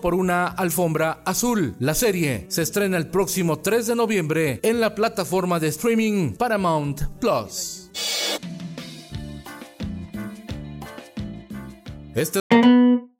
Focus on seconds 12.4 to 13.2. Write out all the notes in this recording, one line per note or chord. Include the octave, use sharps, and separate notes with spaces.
A#3
B3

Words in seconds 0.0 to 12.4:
por una alfombra azul. La serie se estrena el próximo 3 de noviembre en la plataforma de streaming Paramount Plus. Este